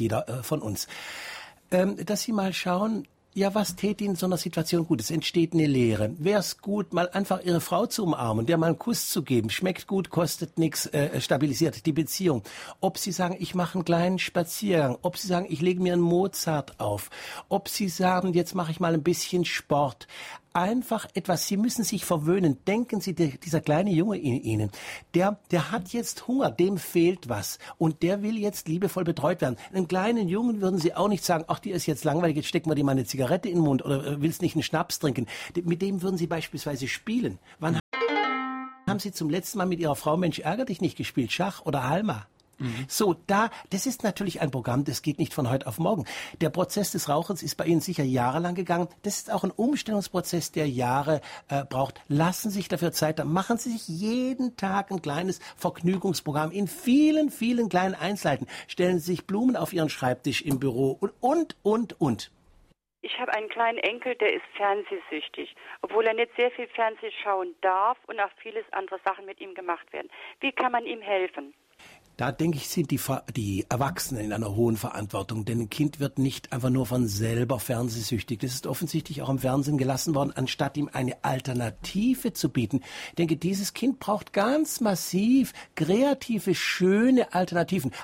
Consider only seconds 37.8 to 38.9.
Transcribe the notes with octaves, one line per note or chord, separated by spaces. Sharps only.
C4
A#4
D4
G#4
C4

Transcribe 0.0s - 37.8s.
jeder äh, von uns. Ähm, dass Sie mal schauen, ja, was täte in so einer Situation gut? Es entsteht eine Leere. Wäre es gut, mal einfach Ihre Frau zu umarmen, der mal einen Kuss zu geben? Schmeckt gut, kostet nichts, äh, stabilisiert die Beziehung. Ob Sie sagen, ich mache einen kleinen Spaziergang. Ob Sie sagen, ich lege mir einen Mozart auf. Ob Sie sagen, jetzt mache ich mal ein bisschen Sport einfach etwas, Sie müssen sich verwöhnen. Denken Sie, der, dieser kleine Junge in Ihnen, der, der hat jetzt Hunger, dem fehlt was und der will jetzt liebevoll betreut werden. Einem kleinen Jungen würden Sie auch nicht sagen, ach, die ist jetzt langweilig, jetzt stecken wir dir mal eine Zigarette in den Mund oder äh, willst nicht einen Schnaps trinken. Mit dem würden Sie beispielsweise spielen. Wann mhm.